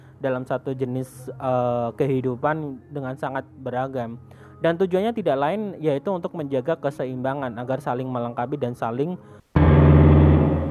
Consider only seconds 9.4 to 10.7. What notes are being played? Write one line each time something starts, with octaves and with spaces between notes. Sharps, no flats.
E2 D3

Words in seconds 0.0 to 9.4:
dalam satu jenis uh, kehidupan dengan sangat beragam. Dan tujuannya tidak lain yaitu untuk menjaga keseimbangan agar saling melengkapi dan saling